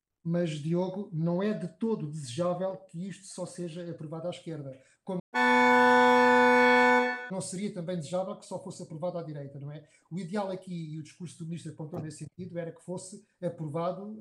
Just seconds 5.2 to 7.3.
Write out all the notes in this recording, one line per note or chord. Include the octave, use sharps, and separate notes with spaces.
B3 B4 A5 C#6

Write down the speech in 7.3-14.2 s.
não seria também desejável que só fosse aprovado à direita, não é? O ideal aqui, e o discurso do ministro apontou nesse sentido, era que fosse aprovado,